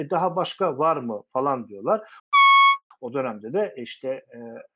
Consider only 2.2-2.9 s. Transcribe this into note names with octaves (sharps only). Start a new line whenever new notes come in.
C#6